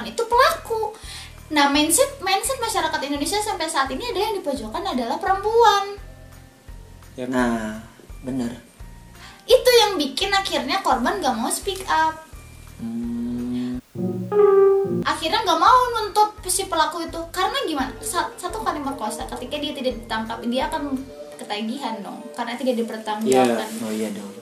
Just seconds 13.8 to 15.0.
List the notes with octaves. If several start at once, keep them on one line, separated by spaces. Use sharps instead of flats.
A#2 F#3
G#4
B1 G4
A#2 F3